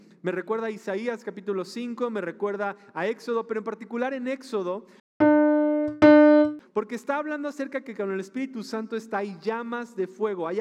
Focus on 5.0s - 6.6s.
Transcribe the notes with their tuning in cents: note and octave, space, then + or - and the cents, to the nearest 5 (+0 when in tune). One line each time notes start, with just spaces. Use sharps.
D4 +35
D4 +35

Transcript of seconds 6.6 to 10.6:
porque está hablando acerca que con el Espíritu Santo está hay llamas de fuego, hay